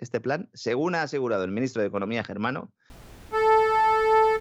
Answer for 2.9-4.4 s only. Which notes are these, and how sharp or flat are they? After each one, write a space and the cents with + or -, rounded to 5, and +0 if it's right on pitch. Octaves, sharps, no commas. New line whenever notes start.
A4 -5